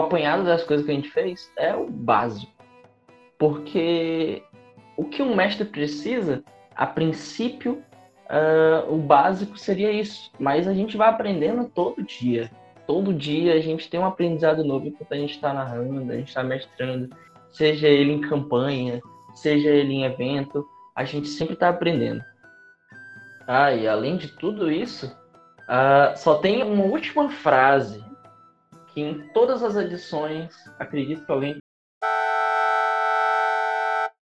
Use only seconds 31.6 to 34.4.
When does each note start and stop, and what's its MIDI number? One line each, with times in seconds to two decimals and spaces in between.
32.02 34.06 69
32.02 34.06 76
32.02 34.06 78
32.02 34.06 79